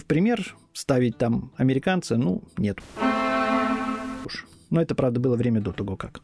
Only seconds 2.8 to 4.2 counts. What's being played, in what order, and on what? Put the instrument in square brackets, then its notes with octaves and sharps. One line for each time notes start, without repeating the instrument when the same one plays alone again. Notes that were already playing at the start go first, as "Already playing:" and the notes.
[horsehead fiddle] A3 C4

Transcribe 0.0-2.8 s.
пример ставить там американца, ну, нет